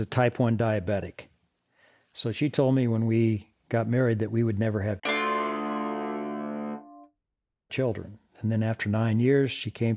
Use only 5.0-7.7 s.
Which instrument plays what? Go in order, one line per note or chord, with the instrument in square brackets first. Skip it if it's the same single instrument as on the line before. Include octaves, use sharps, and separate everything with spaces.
[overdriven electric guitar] D3 A3 [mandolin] D4 F4